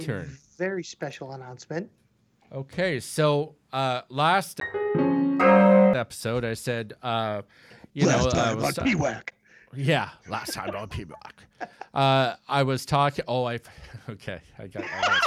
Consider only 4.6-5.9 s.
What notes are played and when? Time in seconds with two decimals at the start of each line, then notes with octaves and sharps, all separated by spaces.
4.61 A#6
4.74 G#4
4.95 F3 C#4
5.40 F#3 G3 A#3 C5 D#6 E6